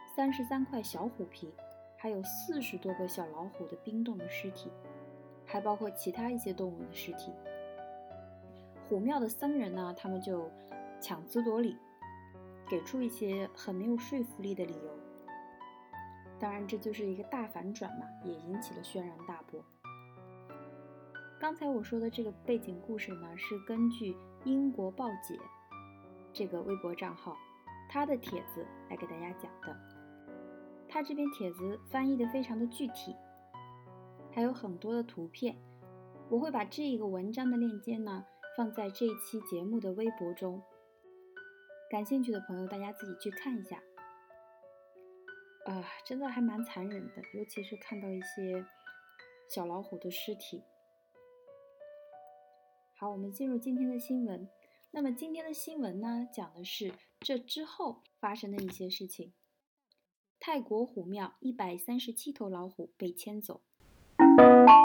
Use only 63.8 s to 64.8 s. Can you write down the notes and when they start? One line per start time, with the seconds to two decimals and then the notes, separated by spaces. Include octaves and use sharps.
64.19 C#4 E4
64.38 B3 D#5 D#6
64.67 A5 C#6